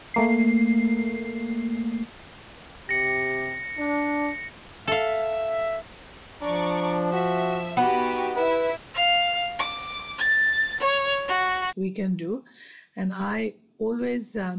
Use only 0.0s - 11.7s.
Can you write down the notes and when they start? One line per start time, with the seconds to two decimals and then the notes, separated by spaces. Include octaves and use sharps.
0.14 A3 A#3 C7
2.89 C3 G4 A#6 C#7
3.77 D4
4.88 A4 E5 F5
6.42 F3 D4 D5 A#5 C#6
7.13 F#4 E5
7.77 B3 D#4 F#4 G4
8.35 E4 B4 E5
8.94 F5
9.59 D6
10.19 A6
10.81 C#5
11.28 F#4